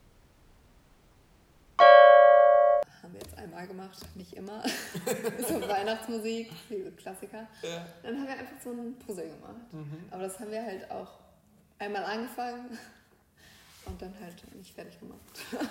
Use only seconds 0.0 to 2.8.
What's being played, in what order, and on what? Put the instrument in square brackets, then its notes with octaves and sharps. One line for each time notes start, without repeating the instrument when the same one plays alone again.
[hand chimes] C#5 D5 F5 C#6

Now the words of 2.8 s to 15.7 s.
haben wir jetzt einmal gemacht, nicht immer, so Weihnachtsmusik, diese Klassiker. Ja. Dann haben wir einfach so ein Puzzle gemacht. Aber das haben wir halt auch einmal angefangen und dann halt nicht fertig gemacht.